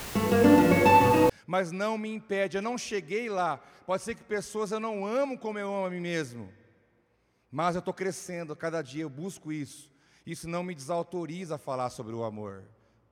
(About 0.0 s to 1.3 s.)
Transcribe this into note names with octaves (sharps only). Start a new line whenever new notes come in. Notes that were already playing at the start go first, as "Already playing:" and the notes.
A3
A#3
D4
F3
C#5
A5
B2
D#4